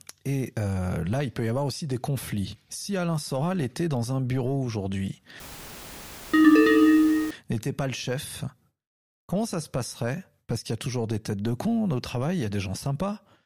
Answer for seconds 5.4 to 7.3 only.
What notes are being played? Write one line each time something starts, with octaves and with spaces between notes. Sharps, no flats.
D#4
D4
A4
D#4